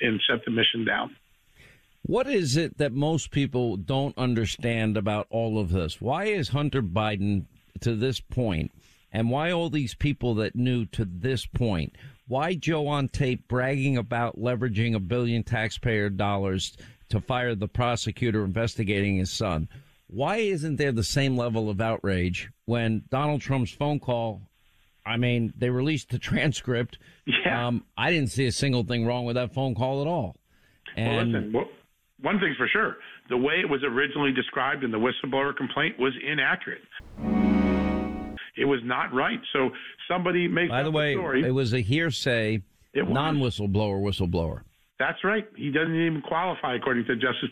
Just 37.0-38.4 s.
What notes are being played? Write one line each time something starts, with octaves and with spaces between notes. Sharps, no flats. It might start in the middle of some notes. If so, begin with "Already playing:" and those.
D2 G3 C#4 D#4 F#4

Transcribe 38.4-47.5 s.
It was not right. So somebody makes By the way, story. it was a hearsay non-whistleblower whistleblower. That's right. He doesn't even qualify according to the Justice